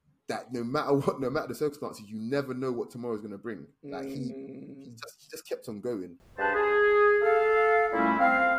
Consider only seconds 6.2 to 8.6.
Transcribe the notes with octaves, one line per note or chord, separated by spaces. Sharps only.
G2 D4 G#4 B4 C5 A5
G#4
A4 F5
A#2 G3 A3 C#4 E4
C4 F5